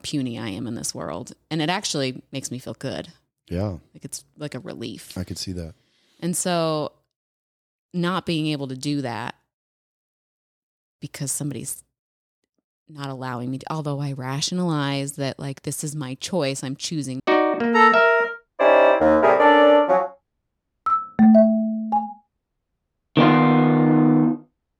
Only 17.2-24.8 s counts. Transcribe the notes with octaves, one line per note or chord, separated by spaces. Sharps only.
D#4 F#4 D5
A#3
A4 A#5
A#4 E5
C#4 D#4 E4 G4 C5 D5
D#2
A2 C3 G3 E4 G#4 A#4
C#4 D4 A4 A#4 D5
F3 F#3 C#4
E6
A3
E5
G#5
D#3 B3 D#4 F4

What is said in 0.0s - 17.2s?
puny I am in this world. And it actually makes me feel good. yeah Like it's like a relief. i could see that And so not being able to do that because somebody's not allowing me to, although I rationalize that like this is my choice, I'm choosing